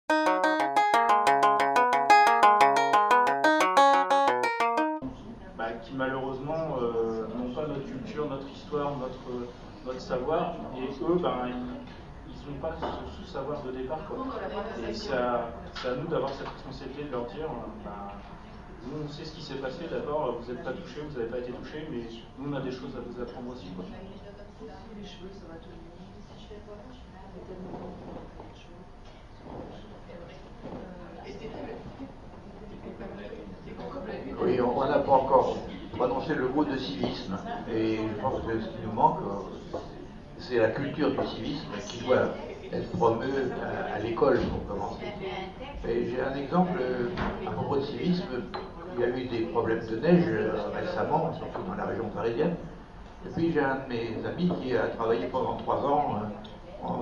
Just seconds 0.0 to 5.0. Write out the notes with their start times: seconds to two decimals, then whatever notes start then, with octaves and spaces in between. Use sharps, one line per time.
0.10 D#4
0.26 F#3
0.44 D#4
0.60 C#3
0.76 G#4
0.94 A#3
1.09 G#3
1.27 C#3
1.43 G#3
1.60 C#3
1.76 B3
1.93 C#3
2.10 G#4
2.27 A#3
2.43 G#3
2.61 C#3
2.76 A#4
2.93 G#3
3.11 B3
3.27 C#3
3.44 D#4
3.60 F#3
3.77 C#4
3.93 F#3
4.10 C#4
4.28 B2
4.43 A#4
4.60 A#3
4.77 D#4